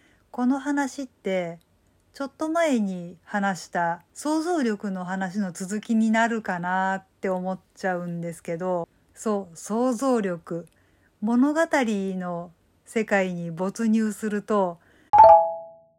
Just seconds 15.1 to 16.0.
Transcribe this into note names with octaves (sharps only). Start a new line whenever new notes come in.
G#5
A5
E5
G#5